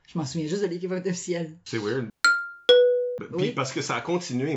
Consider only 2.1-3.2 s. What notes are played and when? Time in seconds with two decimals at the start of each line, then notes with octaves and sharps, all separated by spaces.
2.24 F6
2.69 B4